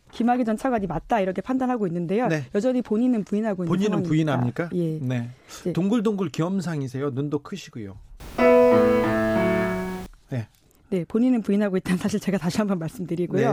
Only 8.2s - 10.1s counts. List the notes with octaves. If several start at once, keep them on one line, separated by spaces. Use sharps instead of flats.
B3 E5
A2
A2
F#3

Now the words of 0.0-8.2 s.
김학의 전 차관이 맞다 이렇게 판단하고 있는데요. 네. 여전히 본인은 부인하고 있는 본인은 부인합니까? 예. 네. 네. 동글동글 겸상이세요. 눈도 크시고요.